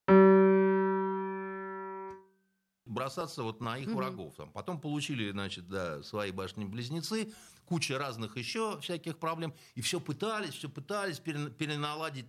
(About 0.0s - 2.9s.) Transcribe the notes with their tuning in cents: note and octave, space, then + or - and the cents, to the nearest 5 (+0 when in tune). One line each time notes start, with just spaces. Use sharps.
G3 -35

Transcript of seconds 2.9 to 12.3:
бросаться вот на их угу. врагов. Там. Потом получили, значит, да, свои башни-близнецы, куча разных еще всяких проблем. И все пытались, все пытались переналадить,